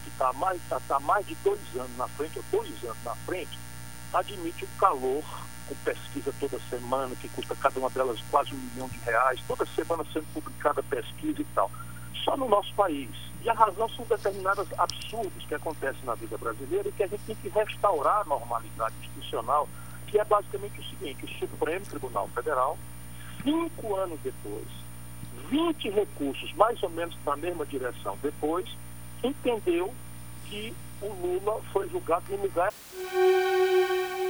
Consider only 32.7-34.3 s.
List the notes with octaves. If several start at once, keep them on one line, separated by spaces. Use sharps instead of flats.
F#4 G5